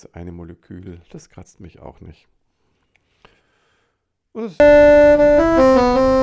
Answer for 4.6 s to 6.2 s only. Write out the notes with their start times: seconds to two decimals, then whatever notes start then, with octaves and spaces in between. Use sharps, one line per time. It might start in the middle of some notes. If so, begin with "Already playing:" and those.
Already playing: D4
5.18 D4
5.38 E4
5.57 C4
5.75 B3
5.95 C4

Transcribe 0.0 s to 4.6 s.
ist eine Molekül, das kratzt mich auch nicht. Und es